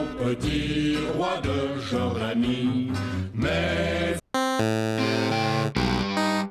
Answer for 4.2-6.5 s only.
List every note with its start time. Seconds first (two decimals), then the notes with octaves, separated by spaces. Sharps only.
4.34 C4
4.59 A2
4.99 C4 G4
5.31 C#3 G5
5.76 B1 G3 G4 B4
6.17 D#4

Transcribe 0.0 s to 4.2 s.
petit roi de Jordanie, mais